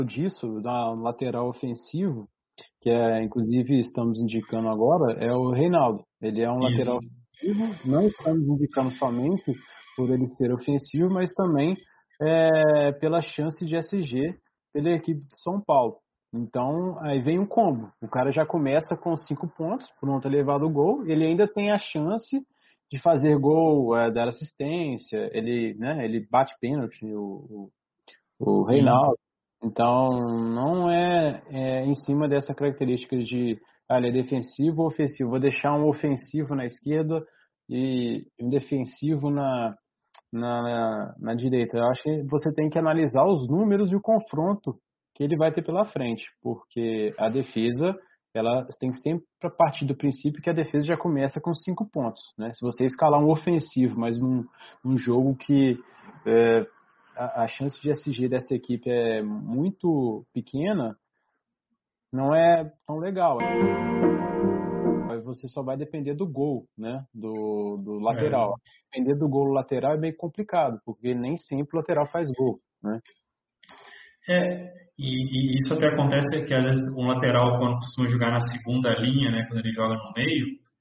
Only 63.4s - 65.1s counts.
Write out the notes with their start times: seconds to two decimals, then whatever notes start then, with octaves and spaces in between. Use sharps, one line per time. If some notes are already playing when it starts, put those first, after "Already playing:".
Already playing: G2 F3 A#3
63.61 G2
64.02 F3 A#3 D#4
64.43 G2
64.84 F3 A#3 D#4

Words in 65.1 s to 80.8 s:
Aí você só vai depender do gol, né? Do, do lateral. É. Depender do gol lateral é meio complicado, porque nem sempre o lateral faz gol, né? É, e, e, isso até acontece que às vezes um lateral, quando costuma jogar na segunda linha, né, quando ele joga no meio,